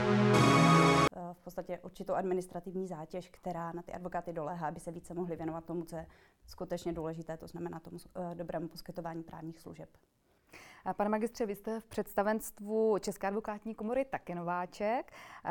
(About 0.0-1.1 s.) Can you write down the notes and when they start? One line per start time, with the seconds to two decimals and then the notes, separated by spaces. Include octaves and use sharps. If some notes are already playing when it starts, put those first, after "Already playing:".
Already playing: B2 G#3
0.33 D#2 C#3 E3 C#6 D#6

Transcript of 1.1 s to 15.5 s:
v podstatě určitou administrativní zátěž, která na ty advokáty doléhá, aby se více mohli věnovat tomu, co je skutečně důležité, to znamená tomu dobrému poskytování právních služeb. Pane magistře, vy jste v představenstvu České advokátní komory taky nováček.